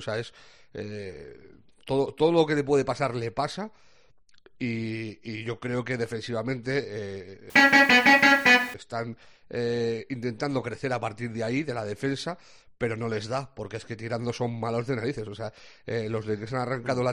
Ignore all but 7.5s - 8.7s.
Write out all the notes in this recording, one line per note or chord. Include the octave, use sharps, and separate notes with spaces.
C#4
C#4
B3
C#4
C#4
B3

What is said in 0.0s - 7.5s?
o sea, es eh, todo, todo lo que le puede pasar le pasa y, yo creo que defensivamente eh,